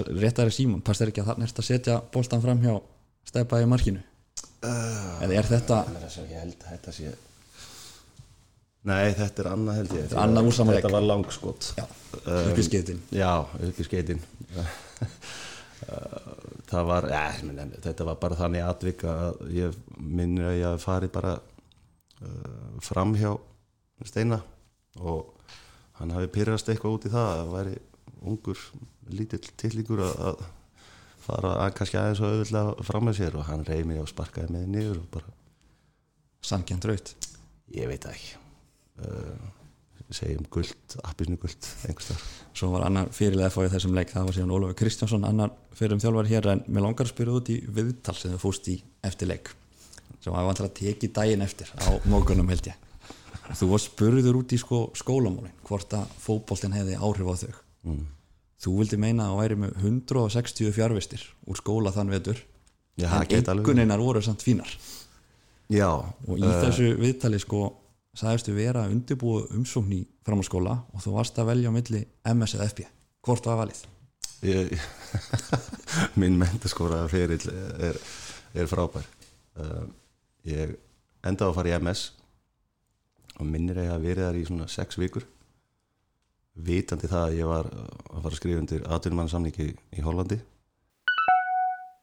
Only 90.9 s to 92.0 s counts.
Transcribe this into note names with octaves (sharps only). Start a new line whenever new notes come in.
F#6
E6
F#5